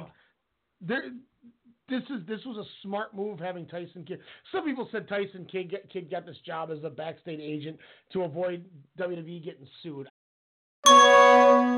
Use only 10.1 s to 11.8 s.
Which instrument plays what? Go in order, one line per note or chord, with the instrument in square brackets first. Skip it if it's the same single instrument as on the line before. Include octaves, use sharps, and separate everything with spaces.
[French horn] B3 [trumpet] C#5 [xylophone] C#6